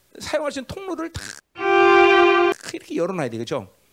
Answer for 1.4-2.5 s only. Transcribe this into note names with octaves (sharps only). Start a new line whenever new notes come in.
F4 G4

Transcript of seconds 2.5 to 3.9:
이렇게 열어놔야 되겠죠.